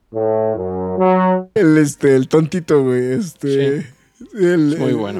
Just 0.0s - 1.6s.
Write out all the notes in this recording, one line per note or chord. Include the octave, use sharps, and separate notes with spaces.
A2
F#2
F#3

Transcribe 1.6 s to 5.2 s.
El, este, el tontito, güey. Este. Sí. El, Es muy el- bueno.